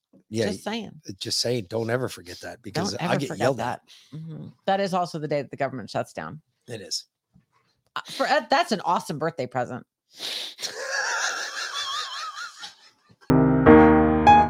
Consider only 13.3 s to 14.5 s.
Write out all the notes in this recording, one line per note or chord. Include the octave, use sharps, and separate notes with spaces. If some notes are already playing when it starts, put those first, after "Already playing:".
Already playing: C2 C3 D#3
D#2 D#3 A#3
G#5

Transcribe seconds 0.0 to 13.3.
Yeah, Just saying. Just saying, don't ever forget that because I get yelled that. Mhm. That is also the day that the government shuts down. It is. Uh, For uh, that's an awesome birthday present.